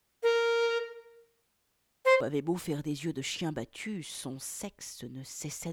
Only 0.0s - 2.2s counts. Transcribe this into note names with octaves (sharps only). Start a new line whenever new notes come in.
A#4
C5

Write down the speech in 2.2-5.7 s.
avait beau faire des yeux de chien battu, son sexe ne cessait